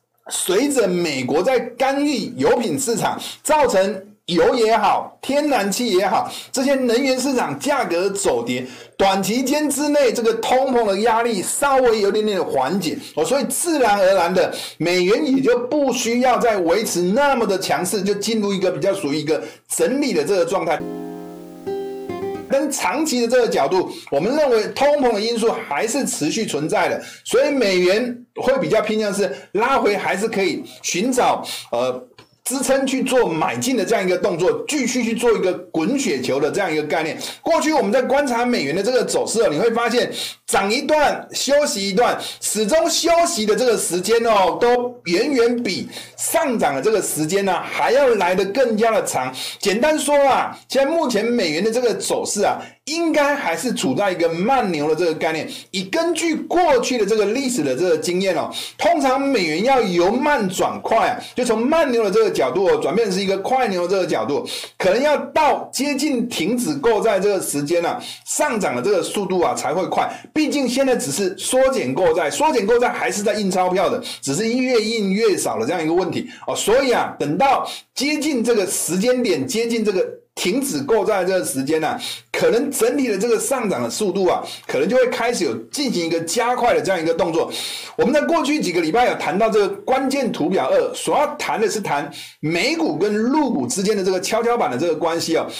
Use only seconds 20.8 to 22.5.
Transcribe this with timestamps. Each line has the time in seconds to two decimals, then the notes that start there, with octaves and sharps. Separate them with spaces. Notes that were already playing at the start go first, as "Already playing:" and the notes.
Already playing: F3 C4 D#4 F4 G#4
21.67 G4
22.09 F4
22.22 G4
22.35 D#4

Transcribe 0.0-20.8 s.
随着美国在干预油品市场，造成油也好，天然气也好，这些能源市场价格走跌。短期间之内，这个通膨的压力稍微有点点缓解哦，所以自然而然的美元也就不需要再维持那么的强势，就进入一个比较属于一个整理的这个状态。